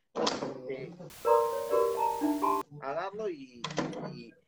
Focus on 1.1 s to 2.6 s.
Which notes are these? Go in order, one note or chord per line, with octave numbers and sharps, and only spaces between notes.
A#4 B4 D5 A#5 C6 D#6
C#5
F#4 G4 A#4 B4 D5 D#5
D#5 A5 A#5
D4 D#4 E5
G4 E5 G#5 A5 B5 C6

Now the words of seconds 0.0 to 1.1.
Entonces,